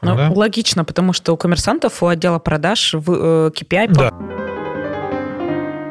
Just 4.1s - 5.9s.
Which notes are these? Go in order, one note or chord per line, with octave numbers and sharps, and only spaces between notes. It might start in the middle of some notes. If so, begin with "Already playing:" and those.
Already playing: F2
G3
B4
G3 C5
B4
D#3 G#4
B4
G2 C5
D5
D3 G#4
G4
G2 C4
G2
F4
D3 D#4